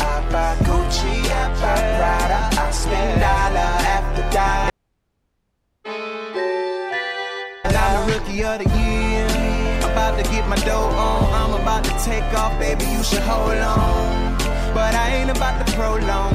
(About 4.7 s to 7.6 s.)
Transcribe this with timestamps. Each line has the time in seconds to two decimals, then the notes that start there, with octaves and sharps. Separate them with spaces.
5.86 G#3 A3 A4
6.34 F#4 G4 C#5 A5 A#6
6.91 B4 F5 A6 B6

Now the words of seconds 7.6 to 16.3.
And I'm a rookie of the year. About to get my dough on. I'm about to take off, baby. You should hold on. But I ain't about to prolong.